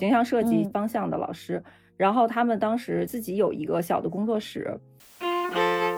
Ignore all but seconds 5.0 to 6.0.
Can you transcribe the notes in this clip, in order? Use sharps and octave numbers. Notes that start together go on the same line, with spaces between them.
F4
F3 A4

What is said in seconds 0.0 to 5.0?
形象设计方向的老师。然后他们当时自己有一个小的工作室，